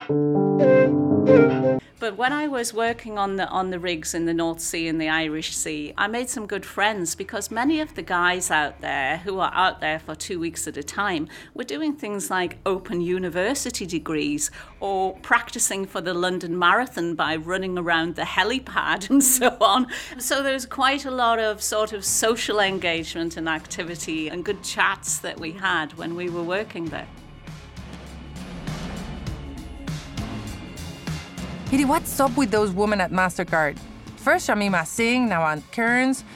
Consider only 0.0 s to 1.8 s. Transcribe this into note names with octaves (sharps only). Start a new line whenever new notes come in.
D3
G3
C3 D5
C5
G2
G#2
D3 C5
C3 A#4
C5